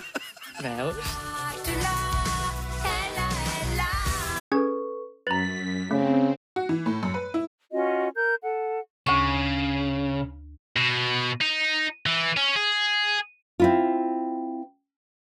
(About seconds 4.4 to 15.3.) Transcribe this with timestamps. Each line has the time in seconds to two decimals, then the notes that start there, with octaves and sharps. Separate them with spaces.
4.52 C#4 G#4 A4 B4 C#6 G#6
5.27 F#2 B4 A#5 A6 B6 F#7
5.91 C#3 A3 C4
6.56 F#4
6.69 E3
6.86 A2
7.03 F#2
7.14 B4
7.34 E4
7.72 C#4 F4 F#4 D#5
8.15 A#4 G6
8.43 A4 F#5
9.07 D2 C#3 C#6
10.76 B2
11.41 D#4
12.06 E3
12.37 C#4
12.56 G#4
13.60 C4 E4 F4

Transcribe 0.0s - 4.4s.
Veus?